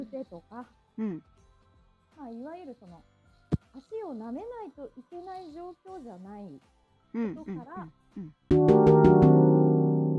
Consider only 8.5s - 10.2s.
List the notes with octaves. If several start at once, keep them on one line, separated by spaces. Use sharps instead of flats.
D#3 D4 F#4
A3 G4 A#4
D#3 G4 A#4
F#3 D4 F#4
D#3 C4